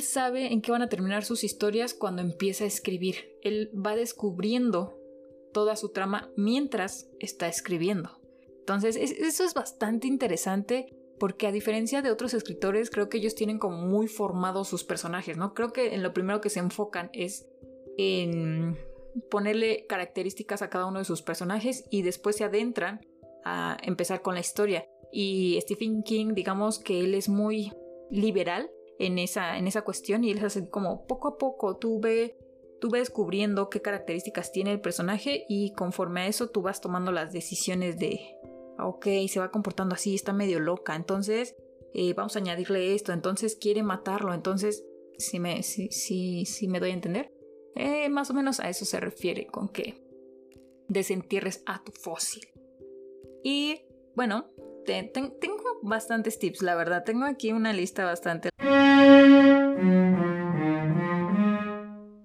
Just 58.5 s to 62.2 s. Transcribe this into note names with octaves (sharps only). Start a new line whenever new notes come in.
C#4
F#3
F3
D#3
F3
G#3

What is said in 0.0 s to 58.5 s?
sabe en qué van a terminar sus historias cuando empieza a escribir. Él va descubriendo toda su trama mientras está escribiendo. Entonces, eso es bastante interesante porque a diferencia de otros escritores, creo que ellos tienen como muy formados sus personajes, ¿no? Creo que en lo primero que se enfocan es en ponerle características a cada uno de sus personajes y después se adentran a empezar con la historia. Y Stephen King, digamos que él es muy liberal en esa, en esa cuestión y él hace como poco a poco tú ve, tú descubriendo qué características tiene el personaje y conforme a eso tú vas tomando las decisiones de, ok, se va comportando así, está medio loca, entonces eh, vamos a añadirle esto, entonces quiere matarlo, entonces, si me, si, me doy a entender, eh, más o menos a eso se refiere con que desentierres a tu fósil. Y bueno, tengo bastantes tips, la verdad, tengo aquí una lista bastante